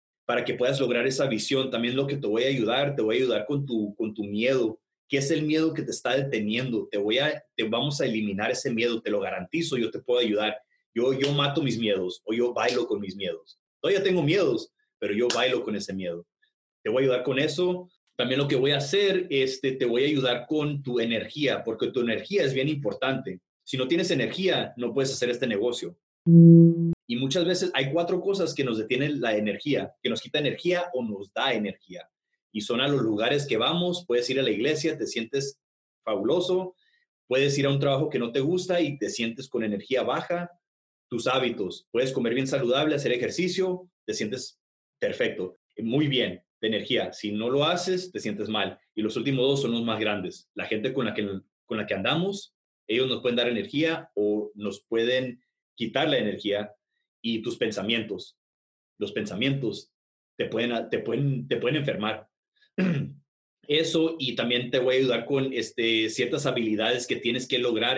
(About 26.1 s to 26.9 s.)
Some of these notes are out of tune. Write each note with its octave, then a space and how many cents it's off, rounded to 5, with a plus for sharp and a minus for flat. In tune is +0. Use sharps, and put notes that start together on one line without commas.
E3 +25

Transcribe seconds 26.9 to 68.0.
Y muchas veces hay cuatro cosas que nos detienen la energía, que nos quita energía o nos da energía. Y son a los lugares que vamos, puedes ir a la iglesia, te sientes fabuloso, puedes ir a un trabajo que no te gusta y te sientes con energía baja, tus hábitos, puedes comer bien saludable, hacer ejercicio, te sientes perfecto, muy bien de energía. Si no lo haces, te sientes mal. Y los últimos dos son los más grandes. La gente con la que, con la que andamos, ellos nos pueden dar energía o nos pueden quitar la energía y tus pensamientos. Los pensamientos te pueden, te pueden, te pueden enfermar. Eso y también te voy a ayudar con este, ciertas habilidades que tienes que lograr